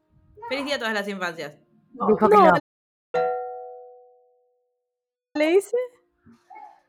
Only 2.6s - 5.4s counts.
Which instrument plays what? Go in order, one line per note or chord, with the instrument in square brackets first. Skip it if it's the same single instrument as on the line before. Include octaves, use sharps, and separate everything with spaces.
[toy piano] B4 E5 F#5